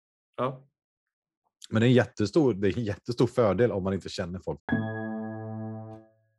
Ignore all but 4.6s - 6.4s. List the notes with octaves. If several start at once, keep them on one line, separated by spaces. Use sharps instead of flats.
A2 G#6